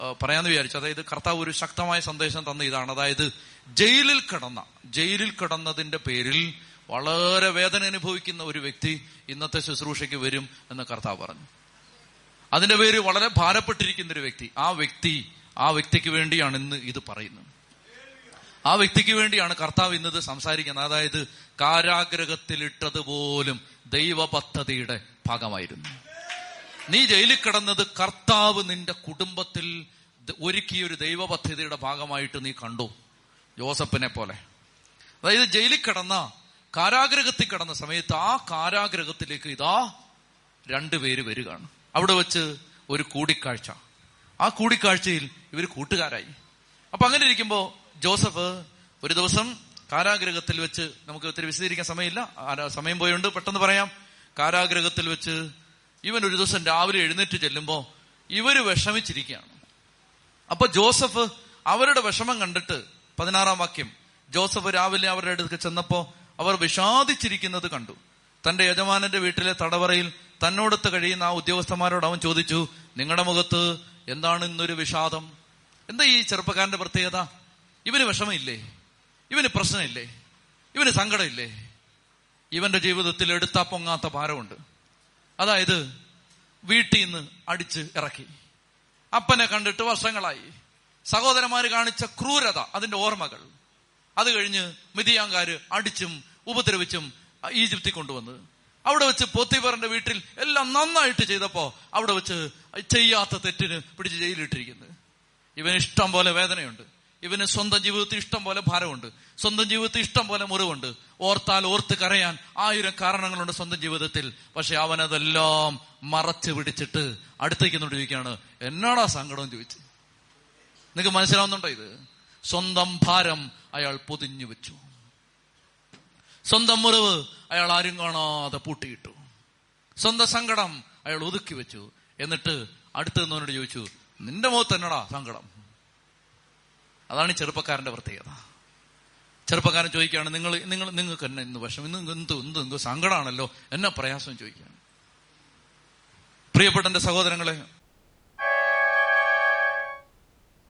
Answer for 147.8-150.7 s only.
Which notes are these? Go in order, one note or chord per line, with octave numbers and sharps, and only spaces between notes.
C#5 D5 E5 G5 G#5 C#6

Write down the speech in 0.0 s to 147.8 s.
പറയാന്ന് വിചാരിച്ചു. അതായത് കർത്താവ് ഒരു ശക്തമായ സന്ദേശം തന്ന ഇതാണ്. അതായത് ജയിലിൽ കിടന്ന ജയിലിൽ കിടന്നതിന്റെ പേരിൽ വളരെ വേദന അനുഭവിക്കുന്ന ഒരു വ്യക്തി ഇന്നത്തെ ശുശ്രൂഷയ്ക്ക് വരും എന്ന് കർത്താവ് പറഞ്ഞു. അതിന്റെ പേര് വളരെ ഭാരപ്പെട്ടിരിക്കുന്ന ഒരു വ്യക്തി. ആ വ്യക്തി ആ വ്യക്തിക്ക് വേണ്ടിയാണ് ഇന്ന് ഇത് പറയുന്നത്. ആ വ്യക്തിക്ക് വേണ്ടിയാണ് കർത്താവ് ഇന്നത് സംസാരിക്കുന്നത്. അതായത് കാരാഗ്രഹത്തിലിട്ടതുപോലും ദൈവ പദ്ധതിയുടെ ഭാഗമായിരുന്നു. നീ ജയിലിൽ കിടന്നത് കർത്താവ് നിന്റെ കുടുംബത്തിൽ ഒരുക്കിയ ഒരു ദൈവ പദ്ധതിയുടെ ഭാഗമായിട്ട് നീ കണ്ടു. ജോസഫിനെ പോലെ. അതായത് ജയിലിൽ കിടന്ന കാരാഗ്രഹത്തിൽ കിടന്ന സമയത്ത് ആ കാരാഗ്രഹത്തിലേക്ക് ഇതാ രണ്ടുപേര് വരികയാണ്. അവിടെ വെച്ച് ഒരു കൂടിക്കാഴ്ച. ആ കൂടിക്കാഴ്ചയിൽ ഇവർ കൂട്ടുകാരായി. അപ്പൊ അങ്ങനെ ഇരിക്കുമ്പോ ജോസഫ് ഒരു ദിവസം കാരാഗ്രഹത്തിൽ വെച്ച് നമുക്ക് ഒത്തിരി വിശദീകരിക്കാൻ സമയമില്ല. സമയം പോയുണ്ട് പെട്ടെന്ന് പറയാം. കാരാഗ്രഹത്തിൽ വെച്ച് ഇവൻ ഒരു ദിവസം രാവിലെ എഴുന്നേറ്റ് ചെല്ലുമ്പോ ഇവർ വിഷമിച്ചിരിക്കുകയാണ്. അപ്പൊ ജോസഫ് അവരുടെ വിഷമം കണ്ടിട്ട് പതിനാറാം വാക്യം ജോസഫ് രാവിലെ അവരുടെ അടുത്ത് ചെന്നപ്പോ അവർ വിഷാദിച്ചിരിക്കുന്നത് കണ്ടു. തന്റെ യജമാനന്റെ വീട്ടിലെ തടവറയിൽ തന്നോടത്ത് കഴിയുന്ന ആ ഉദ്യോഗസ്ഥന്മാരോട് അവൻ ചോദിച്ചു നിങ്ങളുടെ മുഖത്ത് എന്താണ് ഇന്നൊരു വിഷാദം? എന്താ ഈ ചെറുപ്പക്കാരന്റെ പ്രത്യേകത? ഇവന് വിഷമമില്ലേ? ഇവന് പ്രശ്നമില്ലേ? ഇവന് സങ്കടമില്ലേ? ഇവന്റെ ജീവിതത്തിൽ എടുത്താ പൊങ്ങാത്ത ഭാരമുണ്ട്. അതായത് വീട്ടിൽ നിന്ന് അടിച്ച് ഇറക്കി. അപ്പനെ കണ്ടിട്ട് വർഷങ്ങളായി. സഹോദരന്മാര് കാണിച്ച ക്രൂരത അതിന്റെ ഓർമ്മകൾ. അത് കഴിഞ്ഞ് മിതിയാങ്കാര് അടിച്ചും ഉപദ്രവിച്ചും ഈജിപ്തി കൊണ്ടുവന്നത്. അവിടെ വെച്ച് പോത്തിബറിന്റെ വീട്ടിൽ എല്ലാം നന്നായിട്ട് ചെയ്തപ്പോ അവിടെ വെച്ച് ചെയ്യാത്ത തെറ്റിന് പിടിച്ച് ജയിലിട്ടിരിക്കുന്നത് ഇവന് ഇഷ്ടം പോലെ വേദനയുണ്ട്. ഇവന് സ്വന്തം ജീവിതത്തിൽ ഇഷ്ടം പോലെ ഭാരമുണ്ട്. സ്വന്തം ജീവിതത്തിൽ ഇഷ്ടം പോലെ മുറിവുണ്ട്. ഓർത്താൽ ഓർത്ത് കരയാൻ ആയിരം കാരണങ്ങളുണ്ട് സ്വന്തം ജീവിതത്തിൽ. പക്ഷെ അവനതെല്ലാം മറച്ചു പിടിച്ചിട്ട് അടുത്തേക്ക് ചോദിക്കുകയാണ് എന്നാടാ സങ്കടം ചോദിച്ചു? നിങ്ങൾക്ക് മനസ്സിലാവുന്നുണ്ടോ ഇത്? സ്വന്തം ഭാരം അയാൾ പൊതിഞ്ഞു വെച്ചു. സ്വന്തം മുറിവ് അയാൾ ആരും കാണാതെ പൂട്ടിയിട്ടു. സ്വന്തം സങ്കടം അയാൾ ഒതുക്കി വെച്ചു. എന്നിട്ട് അടുത്ത് നിന്നവനോട് ചോദിച്ചു നിന്റെ മുഖത്ത് എന്നടാ സങ്കടം? അതാണ് ചെറുപ്പക്കാരന്റെ പ്രത്യേകത. ചെറുപ്പക്കാരൻ ചോദിക്കുകയാണ് നിങ്ങൾ നിങ്ങൾ നിങ്ങൾക്ക് എന്നെ ഇന്ന് വിഷം ഇന്ന് എന്ത് എന്ത് എന്ത് സങ്കടമാണല്ലോ എന്നെ പ്രയാസം ചോദിക്കുകയാണ്. പ്രിയപ്പെട്ട എന്റെ സഹോദരങ്ങളെ